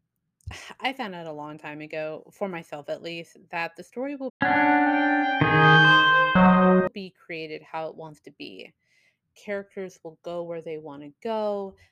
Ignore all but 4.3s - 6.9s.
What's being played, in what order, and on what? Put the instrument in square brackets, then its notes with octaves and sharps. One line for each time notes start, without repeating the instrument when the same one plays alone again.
[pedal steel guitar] C#4 D4 [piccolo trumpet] F#5
[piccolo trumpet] G5
[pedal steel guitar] D#3 G#4 [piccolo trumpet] G6
[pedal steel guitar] C5
[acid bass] F#3 [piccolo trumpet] D#5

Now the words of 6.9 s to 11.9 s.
be created how it wants to be. Characters will go where they want to go,